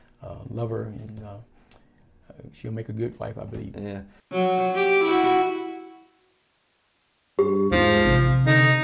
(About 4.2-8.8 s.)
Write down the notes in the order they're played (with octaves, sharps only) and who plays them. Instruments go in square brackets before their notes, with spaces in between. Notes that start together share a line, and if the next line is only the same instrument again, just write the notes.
[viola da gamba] F#3
G4
E4 F#4
[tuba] G2 [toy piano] G4
[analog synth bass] E2 [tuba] G#2 [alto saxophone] F3
[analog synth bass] A1 [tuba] C3
[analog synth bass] D3 [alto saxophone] D#4